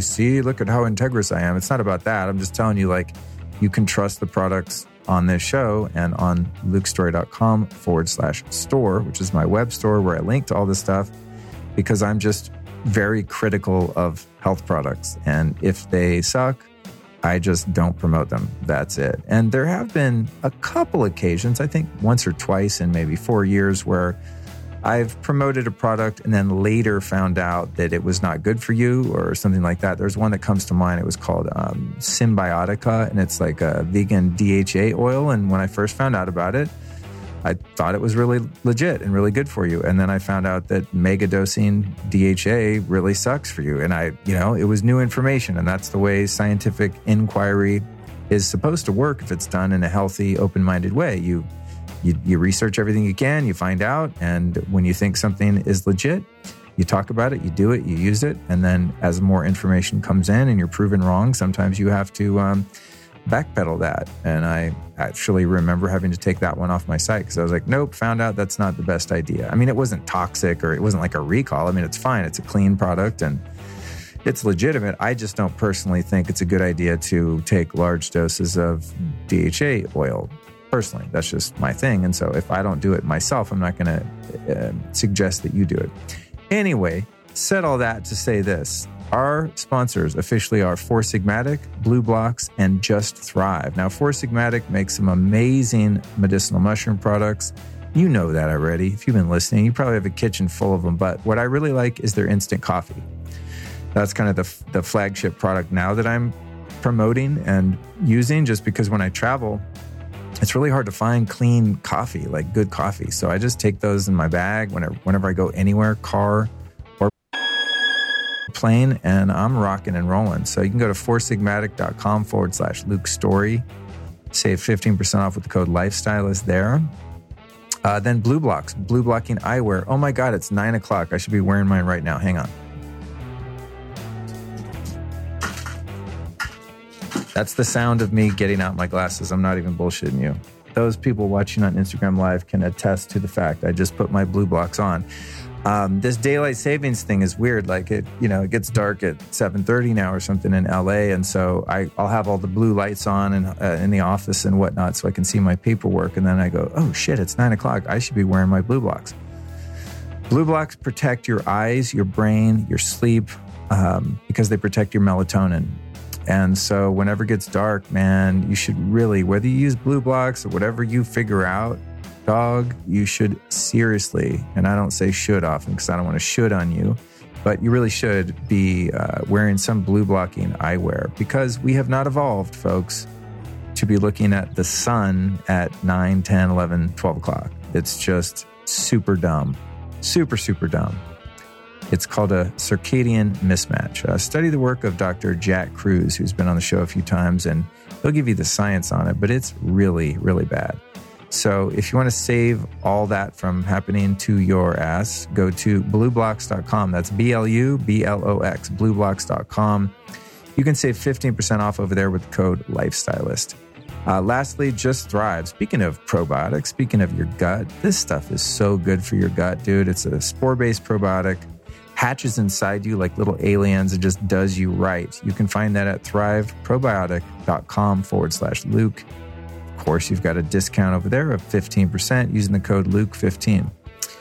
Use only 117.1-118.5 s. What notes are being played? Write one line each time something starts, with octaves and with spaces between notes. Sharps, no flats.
G#6